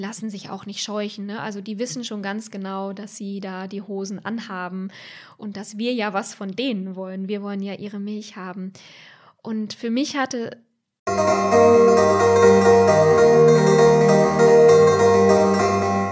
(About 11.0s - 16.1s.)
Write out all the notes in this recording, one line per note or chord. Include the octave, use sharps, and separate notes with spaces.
G2 F4
D#4
G2 C4 F4
G2 A#3 D#4
G2
F4
G2 D#4 G4
G4
G2 F4 A#4
C5
G3 F4 A#4
G4
G2 F4 A#4
D#3 D#4 G4
D#2
F4 A#4
D#2
C5
G3 A#4
G4 C5
D#2 F4 A#4
G3
D#4 G4
D#2
F4 A#4
D#3
G2 G4 C5
G2 C5
F4 A#4
G3
D#4 G4
G2
G4
G2 C4 F4
G3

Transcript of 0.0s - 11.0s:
lassen sich auch nicht scheuchen. Ne? Also die wissen schon ganz genau, dass sie da die Hosen anhaben und dass wir ja was von denen wollen. Wir wollen ja ihre Milch haben. Und für mich hatte